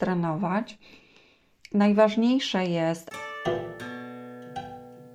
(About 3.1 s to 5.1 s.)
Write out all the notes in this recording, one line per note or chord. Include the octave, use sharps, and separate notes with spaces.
A4 D5
A#2 E3 G4
B2
G5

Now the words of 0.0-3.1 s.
trenować najważniejsze jest,